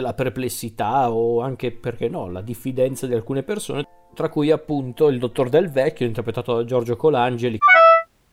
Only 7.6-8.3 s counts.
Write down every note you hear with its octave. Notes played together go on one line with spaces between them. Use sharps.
D6
F#5
E5